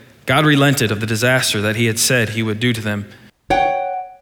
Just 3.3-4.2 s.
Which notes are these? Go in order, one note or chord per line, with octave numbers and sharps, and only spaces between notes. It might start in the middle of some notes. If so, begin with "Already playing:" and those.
C#5 F#5 G5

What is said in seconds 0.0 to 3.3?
God relented of the disaster that he had said he would do to them,